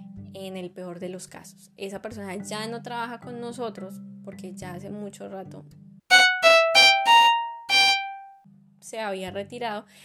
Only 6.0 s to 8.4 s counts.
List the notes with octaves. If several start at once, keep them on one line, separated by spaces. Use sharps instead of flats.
F#5
E5
G5
A#5
G5